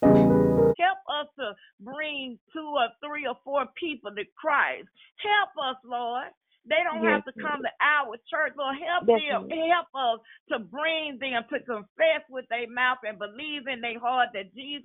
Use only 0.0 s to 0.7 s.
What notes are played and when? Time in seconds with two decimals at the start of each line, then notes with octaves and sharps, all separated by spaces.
0.02 E2 C#3 G3 B3 D#5
0.30 B4
0.57 A#4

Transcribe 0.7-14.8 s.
Help us to bring two or three or four people to Christ. Help us, Lord. They don't yes, have to come to our church. Lord, help them, help us to bring them to confess with their mouth and believe in their heart that Jesus